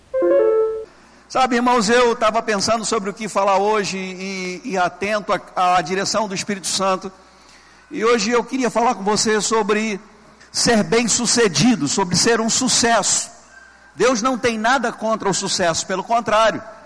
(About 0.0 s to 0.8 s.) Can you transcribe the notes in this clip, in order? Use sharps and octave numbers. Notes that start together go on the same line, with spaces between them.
C5
F4
C#5
A4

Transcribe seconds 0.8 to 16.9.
Sabe, irmãos, eu estava pensando sobre o que falar hoje e, e atento à, direção do Espírito Santo. E hoje eu queria falar com você sobre ser bem sucedido, sobre ser um sucesso. Deus não tem nada contra o sucesso, pelo contrário,